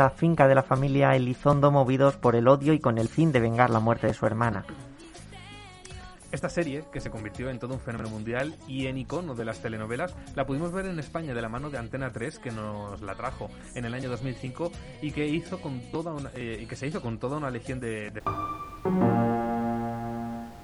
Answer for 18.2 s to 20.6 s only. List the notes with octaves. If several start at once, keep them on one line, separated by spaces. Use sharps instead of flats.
D6
F#3
A#2